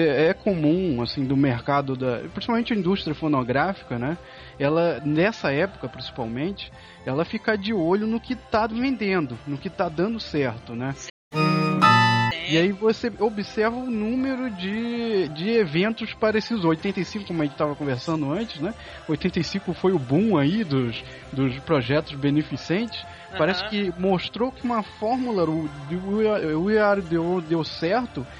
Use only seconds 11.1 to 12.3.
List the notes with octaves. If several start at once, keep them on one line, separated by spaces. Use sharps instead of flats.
D#3 F#3 A#4 D#6
A#2 A5 B5 D#6 E6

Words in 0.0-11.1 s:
é comum, assim, do mercado, da, principalmente a indústria fonográfica, né? Ela, nessa época principalmente, ela fica de olho no que tá vendendo, no que tá dando certo, né?